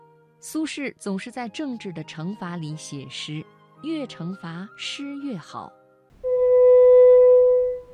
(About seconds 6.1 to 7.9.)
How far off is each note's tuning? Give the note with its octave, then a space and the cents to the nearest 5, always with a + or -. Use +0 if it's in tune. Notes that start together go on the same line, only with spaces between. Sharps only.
B4 +20